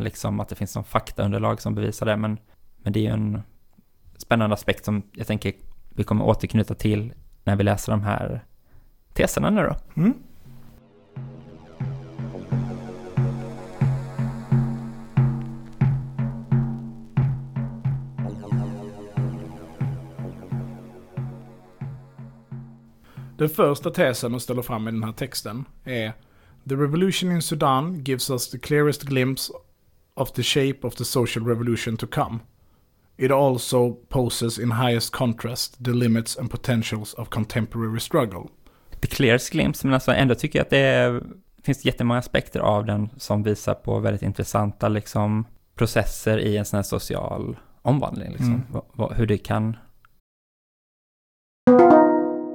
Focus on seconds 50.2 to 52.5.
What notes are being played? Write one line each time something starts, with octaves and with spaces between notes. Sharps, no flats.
B3
F4
D#4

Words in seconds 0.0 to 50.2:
liksom att det finns någon faktaunderlag som bevisar det. Men, men det är ju en spännande aspekt som jag tänker vi kommer återknyta till när vi läser de här teserna nu då. Mm. Den första tesen de ställer fram i den här texten är The revolution in Sudan gives us the clearest glimpse of the shape of the social revolution to come. It also poses in highest contrast the limits and potentials of contemporary struggle. The clearest glimpse, men alltså ändå tycker jag att det är, finns jättemånga aspekter av den som visar på väldigt intressanta liksom, processer i en sån här social omvandling. Liksom. Mm. Hur det kan